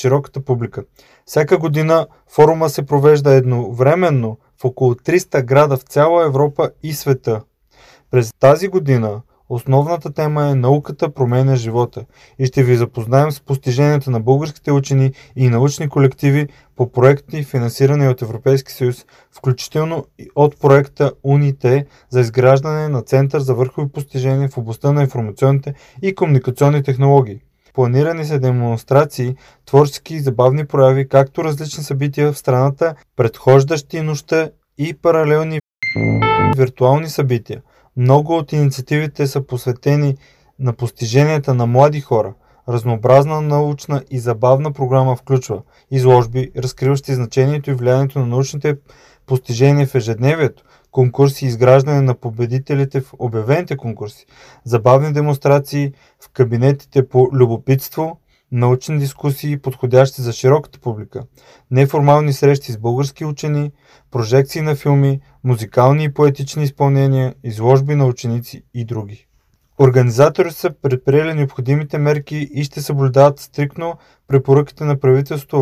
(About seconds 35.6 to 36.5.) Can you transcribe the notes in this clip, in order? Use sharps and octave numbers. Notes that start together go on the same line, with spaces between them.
C7
A1
A4
G1